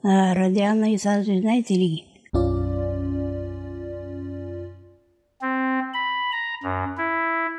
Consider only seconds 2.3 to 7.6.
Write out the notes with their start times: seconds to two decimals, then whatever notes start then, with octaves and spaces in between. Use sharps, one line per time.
2.33 B1 F#2 C#4 F4 D5
5.41 C4
5.94 B5
6.32 A#5
6.63 F#2
6.97 E4